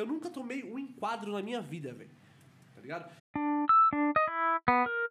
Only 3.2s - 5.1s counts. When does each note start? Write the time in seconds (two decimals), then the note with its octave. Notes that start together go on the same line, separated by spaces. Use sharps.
3.36 D4
3.69 E6
3.93 D4
4.16 D#5
4.28 E4
4.68 B3
4.86 A#4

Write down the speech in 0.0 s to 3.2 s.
Eu nunca tomei um enquadro na minha vida, velho. Tá ligado?